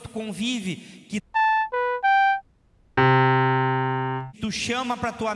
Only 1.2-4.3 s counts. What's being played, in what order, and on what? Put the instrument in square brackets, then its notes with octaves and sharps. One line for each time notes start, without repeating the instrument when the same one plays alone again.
[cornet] A5
B4
G5
[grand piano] C3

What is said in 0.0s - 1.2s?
tu convive, que